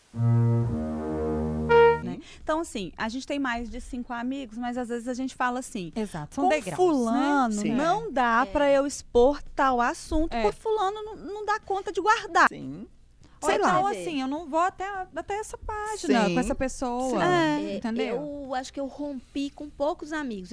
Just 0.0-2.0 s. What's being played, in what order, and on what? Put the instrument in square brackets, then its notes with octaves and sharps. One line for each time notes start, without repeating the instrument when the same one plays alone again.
[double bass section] A#2
D#2
[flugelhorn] A#4